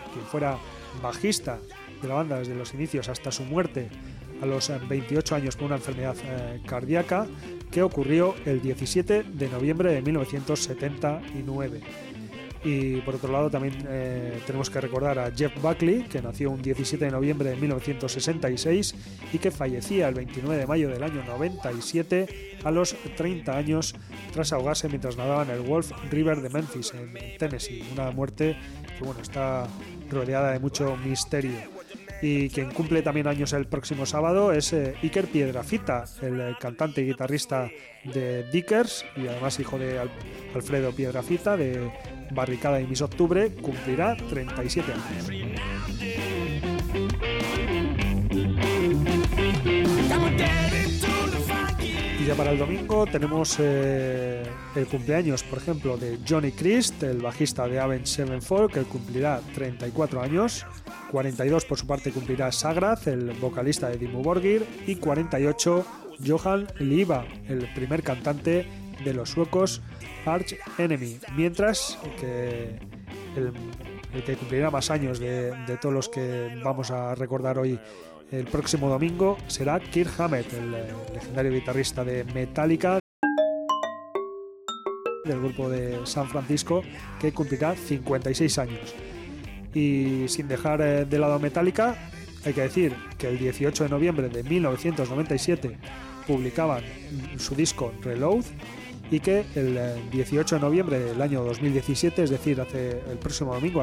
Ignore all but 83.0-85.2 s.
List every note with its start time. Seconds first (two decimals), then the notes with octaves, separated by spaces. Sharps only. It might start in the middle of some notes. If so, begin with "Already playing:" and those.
83.23 D4
83.38 D#5
83.69 C6
83.83 E5
84.15 G4
84.68 E6
84.86 G4
85.06 A#4